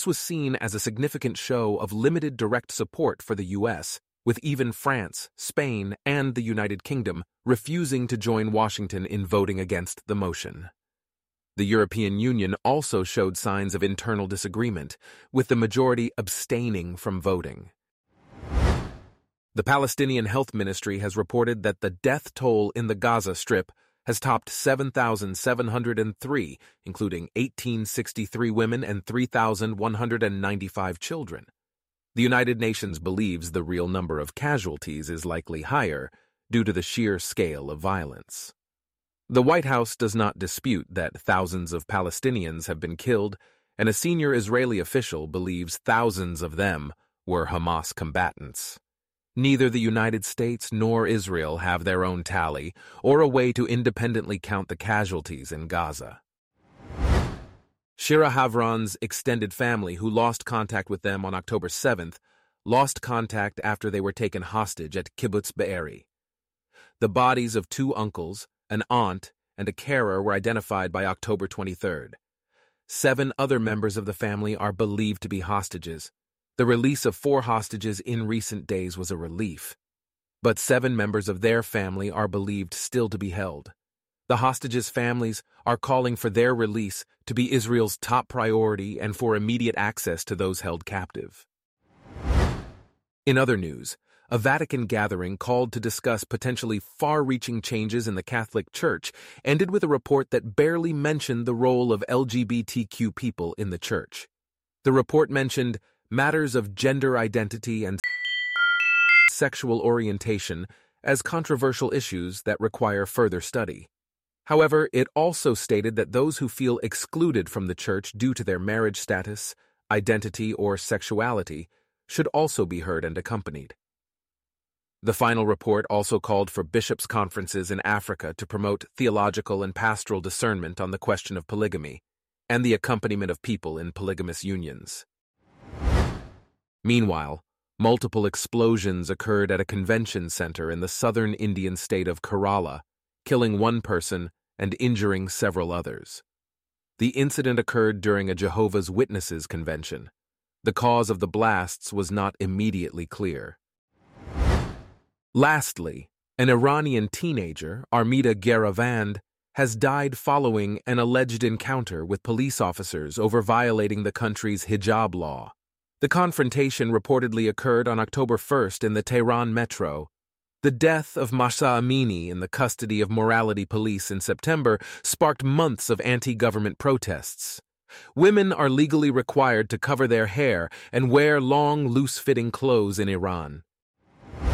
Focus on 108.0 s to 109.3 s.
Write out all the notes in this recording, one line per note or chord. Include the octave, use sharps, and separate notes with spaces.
B6
G7
F6
E7
C7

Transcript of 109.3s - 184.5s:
sexual orientation as controversial issues that require further study. However, it also stated that those who feel excluded from the church due to their marriage status, identity, or sexuality should also be heard and accompanied. The final report also called for bishops' conferences in Africa to promote theological and pastoral discernment on the question of polygamy and the accompaniment of people in polygamous unions. Meanwhile, multiple explosions occurred at a convention center in the southern Indian state of Kerala, killing one person and injuring several others. The incident occurred during a Jehovah's Witnesses convention. The cause of the blasts was not immediately clear. Lastly, an Iranian teenager, Armita Geravand, has died following an alleged encounter with police officers over violating the country's hijab law. The confrontation reportedly occurred on October 1st in the Tehran metro. The death of Mahsa Amini in the custody of morality police in September sparked months of anti government protests. Women are legally required to cover their hair and wear long, loose fitting clothes in Iran.